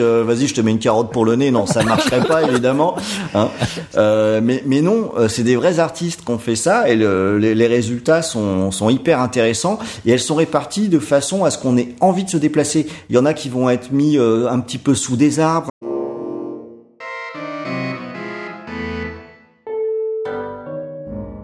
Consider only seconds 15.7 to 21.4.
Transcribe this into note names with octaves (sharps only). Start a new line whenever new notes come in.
C#2 A#2
F1
A#4 C5 E5
D#3 D4
C3 F#3 E4 D#5 C#6
B2
F3 G#3 E4
E2 A3 B3
A4
G1 G3 B3
D#3 C#5
A#1 D#2 G#2